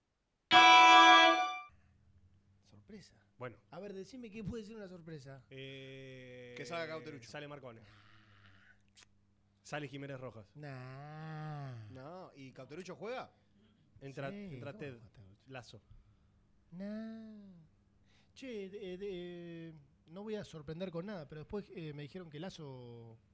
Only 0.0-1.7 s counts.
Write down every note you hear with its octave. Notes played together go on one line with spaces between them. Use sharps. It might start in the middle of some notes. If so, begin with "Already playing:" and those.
E4 F#5 D6